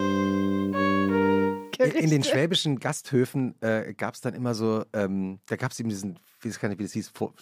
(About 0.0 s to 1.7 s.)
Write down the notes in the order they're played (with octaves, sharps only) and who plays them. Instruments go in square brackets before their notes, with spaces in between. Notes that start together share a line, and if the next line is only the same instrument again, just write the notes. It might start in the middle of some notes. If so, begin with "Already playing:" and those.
Already playing: [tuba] G2 [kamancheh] C5
[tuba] G2 [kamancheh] C#5
[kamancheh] A#4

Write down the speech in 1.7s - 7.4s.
in den schwäbischen Gasthöfen äh, gab es dann immer so, ähm, da gab es eben diesen, wie das hieß,